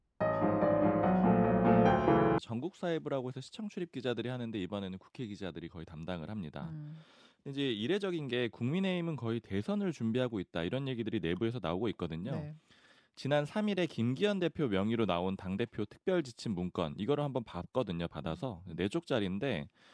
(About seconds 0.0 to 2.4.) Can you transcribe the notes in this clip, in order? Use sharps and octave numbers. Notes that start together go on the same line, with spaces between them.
A1 D#5
G#2 F3
A1 D5
G#2 F3
B1 F#5
A#2 F3 A3
B1
A#2 F3 A3
D2 G5
C#3 E3 A3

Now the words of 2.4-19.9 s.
전국 사회부라고 해서 시청 출입 기자들이 하는데 이번에는 국회 기자들이 거의 담당을 합니다. 음, 이제 이례적인 게 국민의힘은 거의 대선을 준비하고 있다 이런 얘기들이 내부에서 나오고 있거든요. 네. 지난 3일에 김기현 대표 명의로 나온 당 대표 특별 지침 문건 이거를 한번 봤거든요. 받아서 네 쪽짜리인데